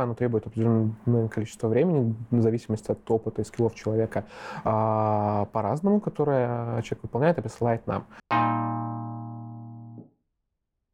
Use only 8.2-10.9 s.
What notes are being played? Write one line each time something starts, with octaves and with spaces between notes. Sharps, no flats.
A#2 G3 D#4